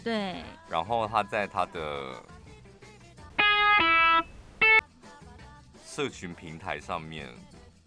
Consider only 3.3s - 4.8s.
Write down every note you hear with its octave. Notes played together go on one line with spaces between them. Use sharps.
G#4
E4
A4